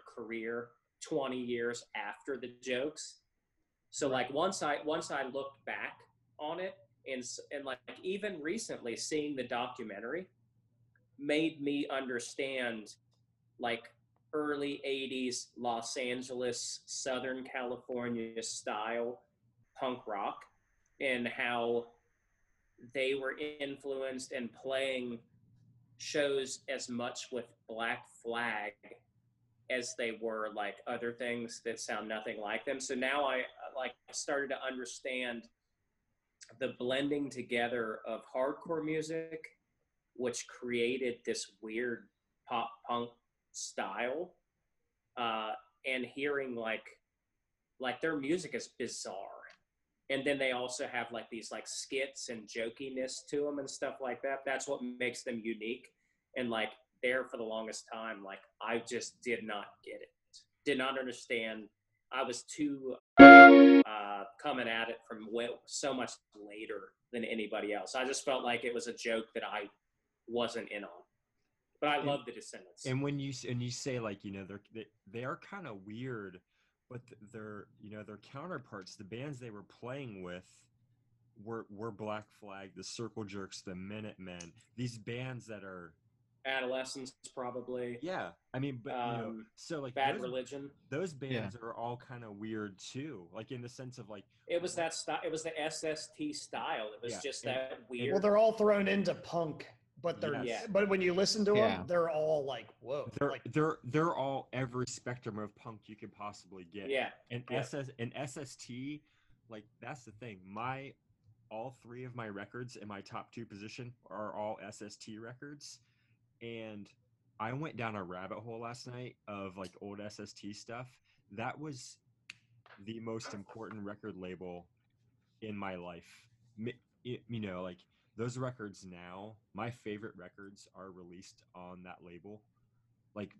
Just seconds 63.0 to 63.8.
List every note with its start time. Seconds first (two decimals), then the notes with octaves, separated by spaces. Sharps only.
63.19 C#4 F4 A#4 C#5 F5